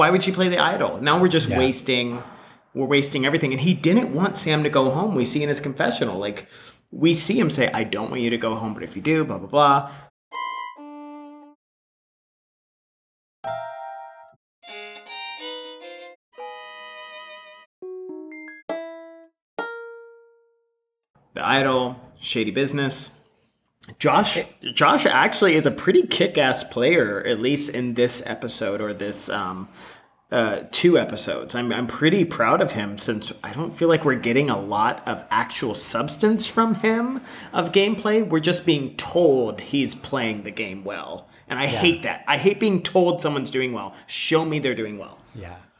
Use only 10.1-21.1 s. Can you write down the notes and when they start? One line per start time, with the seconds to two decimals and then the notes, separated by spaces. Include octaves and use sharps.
10.32 B5 C6
10.76 D4
13.44 E5 F5 G5 A#5
14.63 G#3 F5
15.07 G5 A#5
15.39 D#4 B4
15.80 F4 C5
16.38 B4 D#5 G#5 B5
17.82 F#4
18.09 D#4
18.32 C7
18.48 G#6
18.69 E4
19.59 A#4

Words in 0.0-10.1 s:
why would she play the idol? Now we're just Yeah. wasting we're wasting everything. And he didn't want Sam to go home. We see in his confessional, like we see him say, I don't want you to go home, but if you do, blah blah blah.